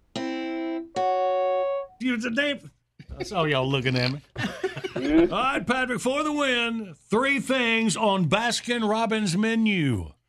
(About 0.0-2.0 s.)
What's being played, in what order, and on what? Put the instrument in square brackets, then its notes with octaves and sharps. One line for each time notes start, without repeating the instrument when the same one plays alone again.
[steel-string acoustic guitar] C4 E4
[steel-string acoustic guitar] F#4 [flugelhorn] C#5